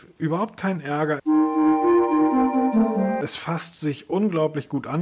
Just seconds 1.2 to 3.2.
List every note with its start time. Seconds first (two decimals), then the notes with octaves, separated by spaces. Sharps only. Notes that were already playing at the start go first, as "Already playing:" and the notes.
1.26 D#4 A#4 D5 G5 C6
1.54 D#4
1.82 F4
2.10 D#4
2.31 C4
2.52 C4
2.73 A3
2.94 G3 C5 D#5 G5